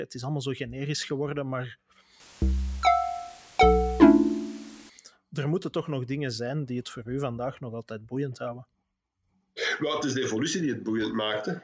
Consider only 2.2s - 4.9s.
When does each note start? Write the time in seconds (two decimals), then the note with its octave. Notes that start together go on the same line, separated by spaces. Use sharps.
2.42 C2
2.83 F5 F#5 E6
3.59 B1 A4 F#5
4.00 A3 C#4 D4 E4 F4